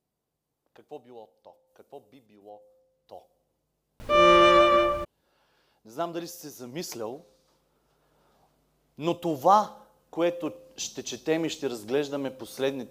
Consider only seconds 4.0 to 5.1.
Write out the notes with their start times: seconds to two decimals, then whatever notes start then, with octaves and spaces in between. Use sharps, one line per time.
4.11 F3 D5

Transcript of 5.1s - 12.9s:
Не знам дали си се замислял, но това, което ще четем и ще разглеждаме